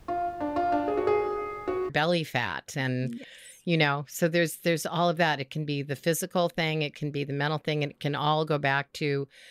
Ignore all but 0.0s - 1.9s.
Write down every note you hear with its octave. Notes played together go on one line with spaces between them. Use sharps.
F4
D4
F4
D4
G#4
F#4
G#4
F#4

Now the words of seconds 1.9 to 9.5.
belly fat, and you know. So there's there's all of that. It can be the physical thing, it can be the mental thing, and it can all go back to,